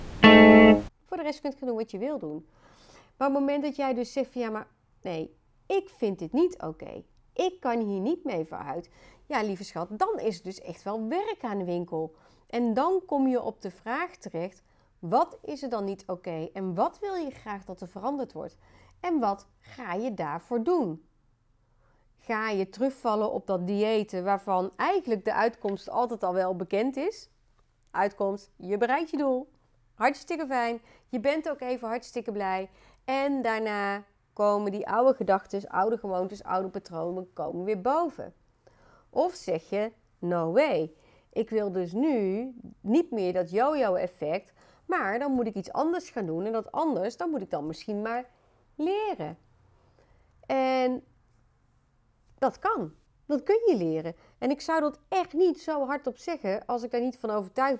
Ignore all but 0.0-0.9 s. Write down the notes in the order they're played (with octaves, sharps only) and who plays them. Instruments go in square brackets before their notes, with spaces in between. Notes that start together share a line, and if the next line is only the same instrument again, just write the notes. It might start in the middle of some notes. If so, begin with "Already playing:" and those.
[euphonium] G#2 [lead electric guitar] A3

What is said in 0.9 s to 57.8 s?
voor de rest kunt gaan doen wat je wil doen. Maar op het moment dat jij dus zegt van ja, maar nee, ik vind dit niet oké. Ik kan hier niet mee vooruit. Ja, lieve schat, dan is het dus echt wel werk aan de winkel. En dan kom je op de vraag terecht: wat is er dan niet oké? En wat wil je graag dat er veranderd wordt? En wat ga je daarvoor doen? Ga je terugvallen op dat diëten waarvan eigenlijk de uitkomst altijd al wel bekend is? Uitkomst, je bereikt je doel. Hartstikke fijn. Je bent ook even hartstikke blij. En daarna komen die oude gedachten, oude gewoontes, oude patronen komen weer boven. Of zeg je, no way. Ik wil dus nu niet meer dat yo-yo effect, maar dan moet ik iets anders gaan doen. En dat anders, dan moet ik dan misschien maar leren. En dat kan. Dat kun je leren. En ik zou dat echt niet zo hardop zeggen als ik daar niet van overtuigd